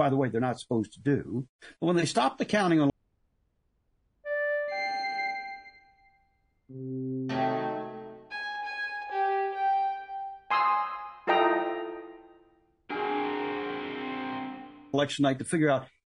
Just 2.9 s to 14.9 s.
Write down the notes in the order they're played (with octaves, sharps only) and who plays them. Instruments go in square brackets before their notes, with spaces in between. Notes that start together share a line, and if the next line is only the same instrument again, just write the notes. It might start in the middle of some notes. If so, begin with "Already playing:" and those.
[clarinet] D5
[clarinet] G5 [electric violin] C7
[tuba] C3
[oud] D#3 F#3 A3
[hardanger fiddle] G#5
G#5
G4
G5
[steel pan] G#5 C6 D#6 E6
E4 F4 A4 D#5 G5 A#5
[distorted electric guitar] C4 A#4 [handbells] D4 [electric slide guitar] F#4 G#4 G#5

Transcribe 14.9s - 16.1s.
election night to figure out